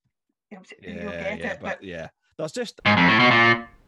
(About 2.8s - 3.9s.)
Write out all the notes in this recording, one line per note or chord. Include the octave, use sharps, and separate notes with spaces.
G#2
F2
A2
B2
A#2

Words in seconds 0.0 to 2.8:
You'll, you'll Yeah, get yeah, it. but yeah, that's just.